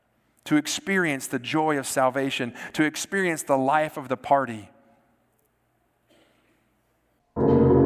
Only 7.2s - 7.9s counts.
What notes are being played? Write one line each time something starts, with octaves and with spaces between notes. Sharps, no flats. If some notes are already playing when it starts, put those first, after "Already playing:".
F1 D#2 C#3 F#3
C#3 F#3